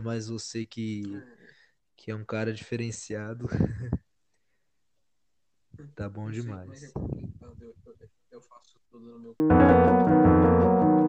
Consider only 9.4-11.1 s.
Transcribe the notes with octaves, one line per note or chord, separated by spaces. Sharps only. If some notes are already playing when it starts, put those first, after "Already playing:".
Already playing: D#3
F2 B3
C#4
A#3 B3
F#3 B3
D#3 B3
F2
A#3
F#3
D#3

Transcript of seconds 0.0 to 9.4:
mais você que, que é um cara diferenciado, tá bom sei é demais. é eu faço tudo no meu